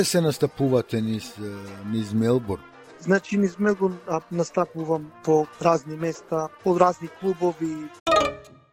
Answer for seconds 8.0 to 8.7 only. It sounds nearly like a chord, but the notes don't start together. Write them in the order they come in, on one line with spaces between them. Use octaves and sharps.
E4 D#5 G#4 D4 D5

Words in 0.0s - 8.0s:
се настапувате низ, низ Мелбурн? Значи низ Мелбурн настапувам по разни места, по разни клубови,